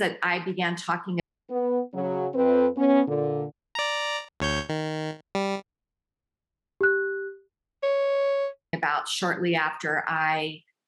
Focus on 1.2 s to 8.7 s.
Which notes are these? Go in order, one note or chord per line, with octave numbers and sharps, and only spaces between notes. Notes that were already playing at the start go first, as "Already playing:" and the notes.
B3
C#3 F#3 C#4
F2 C4 B4
B3 C#4
A#2 D3
D5 A#5
D2 C#5 G6
D#3
G3
G4 F#6
C#5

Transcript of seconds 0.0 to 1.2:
that I began talking